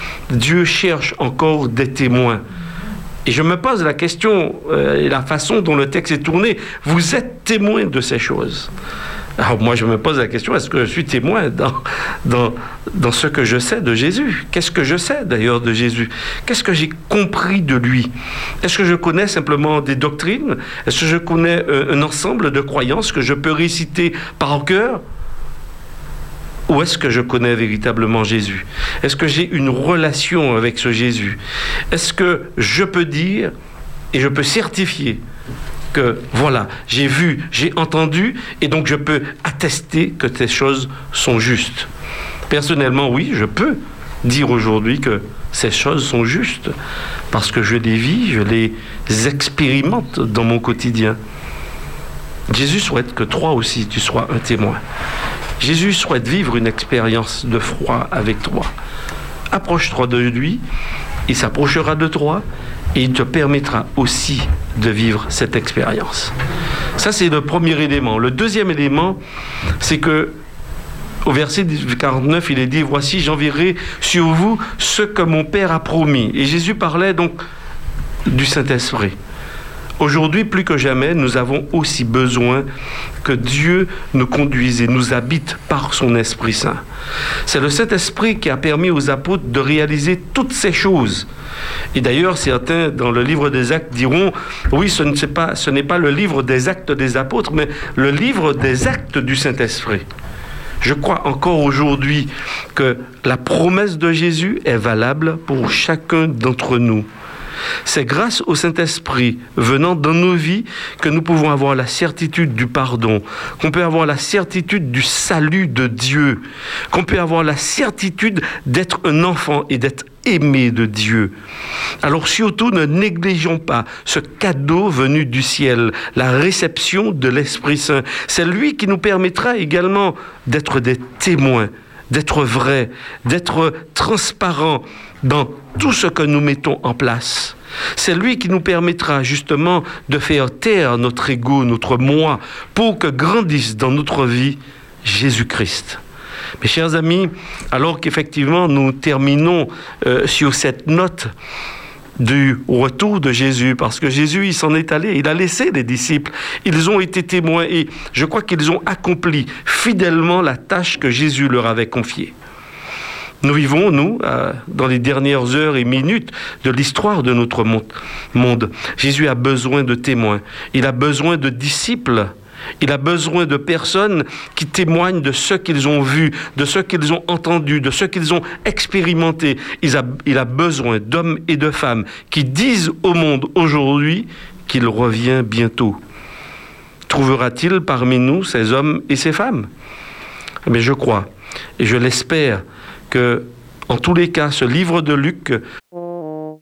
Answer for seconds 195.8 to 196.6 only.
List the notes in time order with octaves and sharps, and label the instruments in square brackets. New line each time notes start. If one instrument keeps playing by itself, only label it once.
[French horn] F3
D#3